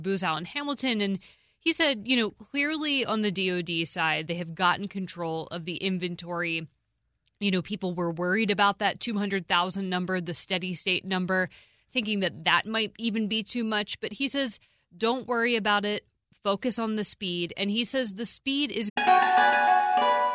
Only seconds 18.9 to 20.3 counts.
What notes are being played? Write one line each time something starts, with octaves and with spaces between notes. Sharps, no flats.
G#5
F#4 G5
A5
B4 D5 G#5
G#5
F#4
B4 D5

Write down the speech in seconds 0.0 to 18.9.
Booz Allen Hamilton, and he said, you know, clearly on the DoD side, they have gotten control of the inventory. You know, people were worried about that 200,000 number, the steady state number, thinking that that might even be too much. But he says don't worry about it. Focus on the speed. And he says the speed is